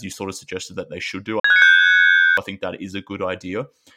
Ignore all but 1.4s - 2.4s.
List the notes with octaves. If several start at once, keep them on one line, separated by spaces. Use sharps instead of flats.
G#6
F#6
C#7
G6